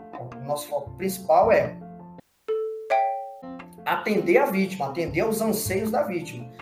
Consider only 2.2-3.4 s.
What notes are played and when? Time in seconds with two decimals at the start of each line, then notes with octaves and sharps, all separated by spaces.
2.48 A4
2.90 C#5 E5 G5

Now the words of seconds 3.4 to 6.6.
atender a vítima, atender os anseios da vítima.